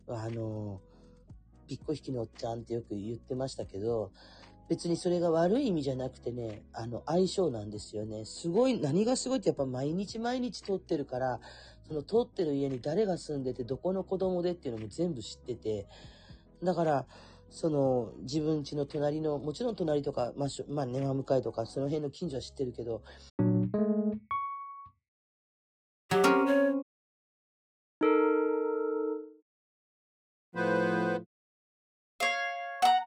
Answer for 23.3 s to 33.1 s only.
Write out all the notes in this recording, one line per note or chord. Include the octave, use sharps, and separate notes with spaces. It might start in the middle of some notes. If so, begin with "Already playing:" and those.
A#2 F#3 D4
G#3 A3
C#6
F#3 G4
C4 C#4 A#4
C#5
D#4 A4 A#4
A2 F3 B3 B4 C5
C#5 F5
F#5 A#5